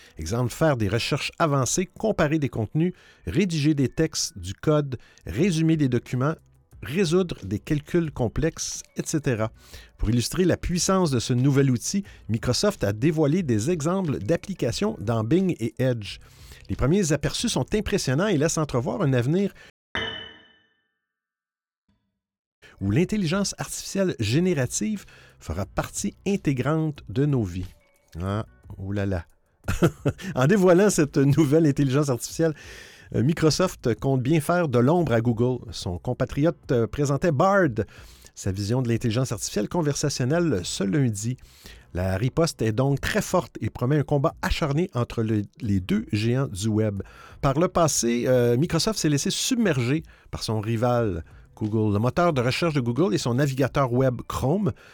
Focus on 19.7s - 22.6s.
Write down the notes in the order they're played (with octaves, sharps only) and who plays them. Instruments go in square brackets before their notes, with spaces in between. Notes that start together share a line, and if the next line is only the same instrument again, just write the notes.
[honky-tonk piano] A6 F#7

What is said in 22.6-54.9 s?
où l'intelligence artificielle générative fera partie intégrante de nos vies. Ah, oh en dévoilant cette nouvelle intelligence artificielle, Microsoft compte bien faire de l'ombre à Google. Son compatriote euh, présentait Bard, sa vision de l'intelligence artificielle conversationnelle, ce lundi. La riposte est donc très forte et promet un combat acharné entre le, les deux géants du web. Par le passé, euh, Microsoft s'est laissé submerger par son rival Google. Le moteur de recherche de Google et son navigateur web Chrome